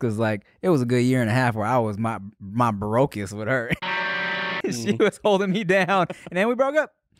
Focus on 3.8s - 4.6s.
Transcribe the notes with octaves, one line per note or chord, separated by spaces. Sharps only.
F#3 G3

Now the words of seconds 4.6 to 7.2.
she was holding me down, and then we broke up.